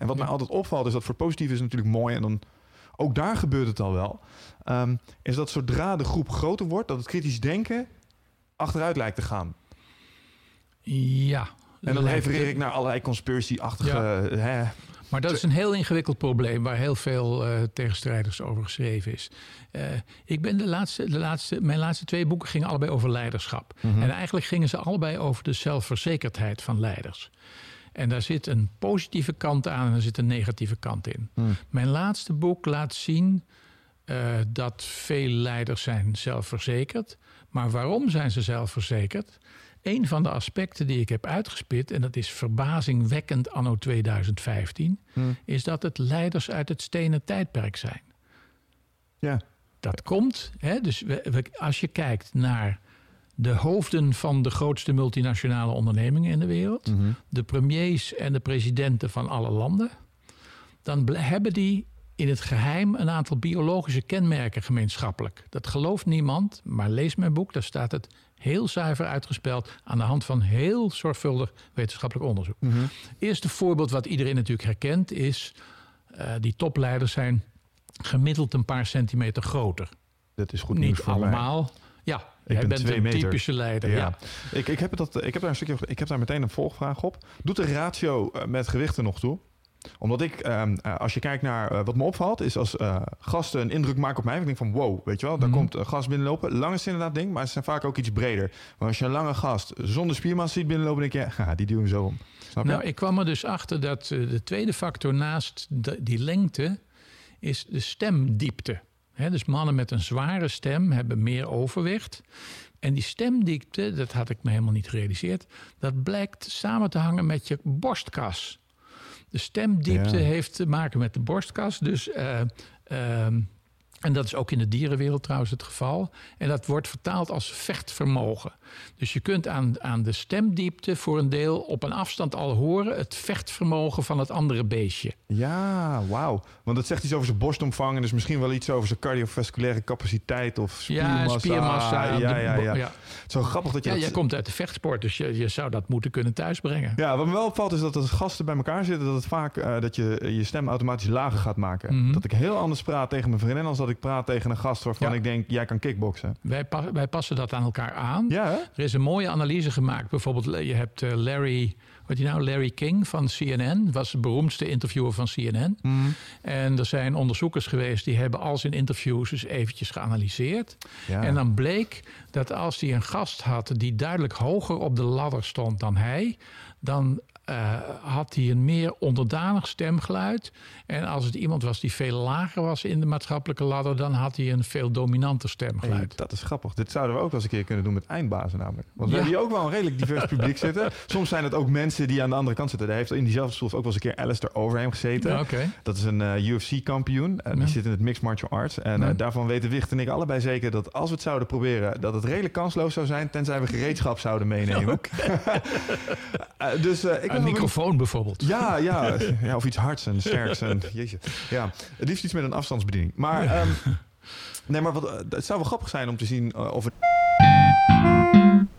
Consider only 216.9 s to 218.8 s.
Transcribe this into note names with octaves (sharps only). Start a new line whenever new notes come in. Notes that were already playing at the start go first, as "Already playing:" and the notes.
F5
G1 C#3 G5
A1 F#2
F4
G3 G#3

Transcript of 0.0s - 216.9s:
En wat Ja. mij altijd opvalt is dat voor positief is natuurlijk mooi en dan ook daar gebeurt het al wel. ehm, is dat zodra de groep groter wordt, dat het kritisch denken achteruit lijkt te gaan. Ja. En dan refereer ik naar allerlei conspiracy-achtige... Ja. hè, Maar dat is een heel ingewikkeld probleem waar heel veel eh, tegenstrijders over geschreven is. Eh, ik ben de laatste, de laatste, mijn laatste twee boeken gingen allebei over leiderschap. Mhm. En eigenlijk gingen ze allebei over de zelfverzekerdheid van leiders. En daar zit een positieve kant aan en er zit een negatieve kant in. Hmm. Mijn laatste boek laat zien eh, dat veel leiders zijn zelfverzekerd. Maar waarom zijn ze zelfverzekerd? Een van de aspecten die ik heb uitgespit, en dat is verbazingwekkend anno 2015, Hmm. is dat het leiders uit het stenen tijdperk zijn. Ja. Dat komt, hè, dus we, we- als je kijkt naar de hoofden van de grootste multinationale ondernemingen in de wereld, Mhm. de premiers en de presidenten van alle landen, dan hebben die in het geheim een aantal biologische kenmerken gemeenschappelijk. Dat gelooft niemand, maar lees mijn boek, daar staat het heel zuiver uitgespeld aan de hand van heel zorgvuldig wetenschappelijk onderzoek. Mhm. Eerste voorbeeld wat iedereen natuurlijk herkent is, eh, die topleiders zijn gemiddeld een paar centimeter groter. Dat is goed nieuws Niet voor mij. allemaal. Ja, jij ben bent twee een meter. typische leider. Ja. Ja. Ik, ik, heb dat, ik heb daar een stukje Ik heb daar meteen een volgvraag op. Doet de ratio eh, met gewichten nog toe? Omdat ik, ehm, eh, als je kijkt naar eh, wat me opvalt, is als eh, gasten een indruk maken op mij. Ik denk van wow, weet je wel, daar Mhm. komt een gast binnenlopen. Lang is inderdaad ding, maar ze zijn vaak ook iets breder. Maar als je een lange gast zonder spiermassa ziet binnenlopen, denk je, ja, die duwen zo om. Snap je? Nou, ik kwam er dus achter dat de tweede factor naast de- die lengte is de stemdiepte. Dus mannen met een zware stem hebben meer overwicht. En die stemdiepte, dat had ik me helemaal niet gerealiseerd, dat blijkt samen te hangen met je borstkas. De stemdiepte Ja. heeft te maken met de borstkas. Dus, eh, ehm, en dat is ook in de dierenwereld trouwens het geval. En dat wordt vertaald als vechtvermogen. Dus je kunt aan, aan de stemdiepte voor een deel op een afstand al horen het vechtvermogen van het andere beestje. Ja, wauw. Want het zegt iets over zijn borstomvang en dus misschien wel iets over zijn cardiovasculaire capaciteit of spiermassa. Ja, spiermassa. Ja, de- ja, ja. ja. Het is zo grappig dat je Ja, dat... jij komt uit de vechtsport, dus je, je zou dat moeten kunnen thuisbrengen. Ja, wat me wel opvalt is dat als gasten bij elkaar zitten, dat het vaak eh, dat je je stem automatisch lager gaat maken. Mhm. Dat ik heel anders praat tegen mijn vriendin als dat ik praat tegen een gast waarvan Ja. ik denk, jij kan kickboksen. Wij, pa- wij passen dat aan elkaar aan. Ja, hè? Er is een mooie analyse gemaakt. Bijvoorbeeld, je hebt eh, Larry, wat die nou, Larry King van CNN. Was de beroemdste interviewer van CNN. Mhm. En er zijn onderzoekers geweest die hebben al zijn interviews eens eventjes geanalyseerd. Ja. En dan bleek dat als hij een gast had die duidelijk hoger op de ladder stond dan hij, dan eh, had hij een meer onderdanig stemgeluid. En als het iemand was die veel lager was in de maatschappelijke ladder, dan had hij een veel dominanter Hey, stemgeluid. dat is grappig. Dit zouden we ook wel eens een keer kunnen doen met eindbazen namelijk. Want we Ja. hebben hier ook wel een redelijk divers publiek zitten. Soms zijn het ook mensen die aan de andere kant zitten. Daar heeft in diezelfde stoel ook wel eens een keer Alistair Overeem gezeten. Ja. Dat is een eh, UFC-kampioen. En die Ja. zit in het Mixed Martial Arts. En eh, daarvan weten Wicht en ik allebei zeker dat als we het zouden proberen... dat het redelijk kansloos zou zijn... tenzij we gereedschap zouden meenemen. Dus ik Een microfoon bijvoorbeeld. ja, ja, ja, of iets hards en sterks. En, jeetje. Ja, het liefst iets met een afstandsbediening. Maar, ehm, nee, maar wat, eh, het zou wel grappig zijn om te zien eh, of we